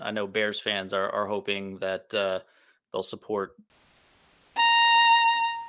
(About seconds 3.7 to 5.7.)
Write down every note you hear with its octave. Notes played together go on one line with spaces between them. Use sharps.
A#5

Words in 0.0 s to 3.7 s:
I know Bears fans are are hoping that uh, they'll support